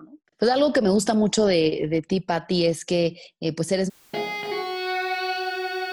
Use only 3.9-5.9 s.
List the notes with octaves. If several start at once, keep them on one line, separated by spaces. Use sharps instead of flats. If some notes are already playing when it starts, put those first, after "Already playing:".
G#4
G#4
F#4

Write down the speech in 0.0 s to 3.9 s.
¿no? Pues algo que me gusta mucho de, de ti, Patti, es que eh, pues eres